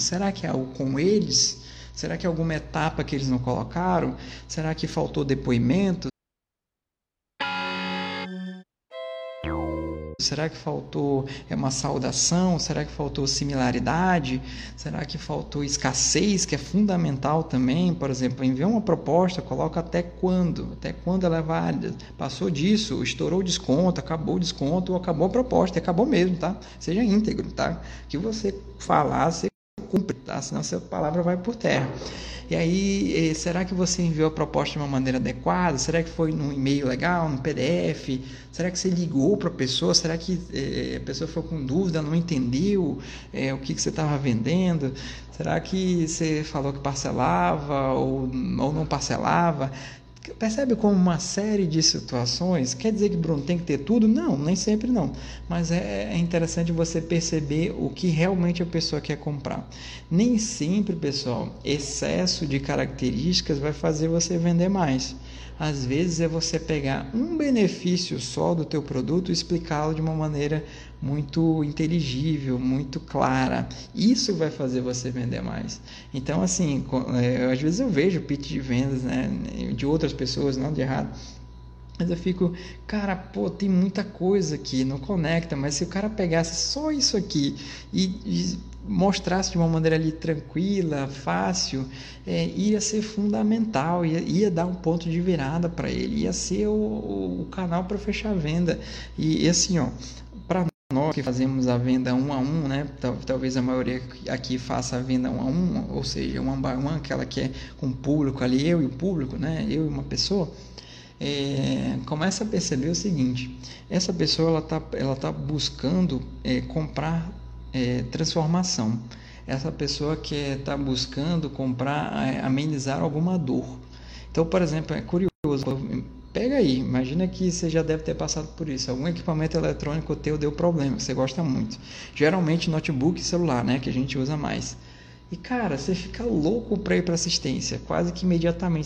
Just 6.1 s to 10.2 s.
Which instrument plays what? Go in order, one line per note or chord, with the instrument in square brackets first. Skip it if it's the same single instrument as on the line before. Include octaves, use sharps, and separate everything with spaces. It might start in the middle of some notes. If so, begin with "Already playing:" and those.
[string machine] F#3 G6 A6 [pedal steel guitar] C#4 B5 F6 [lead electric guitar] A4 G#5
[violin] C5 E5
[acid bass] D#2 [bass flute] E4 [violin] C5